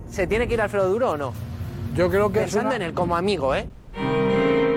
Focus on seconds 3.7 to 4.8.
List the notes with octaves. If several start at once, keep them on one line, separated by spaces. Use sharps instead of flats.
C3 D#3 G3 A#4
C#3 E3 A3 C4 A#4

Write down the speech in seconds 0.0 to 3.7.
¿Se tiene que ir Alfredo Duro o no? Yo creo que es Pensando una- en él como amigo, ¿eh?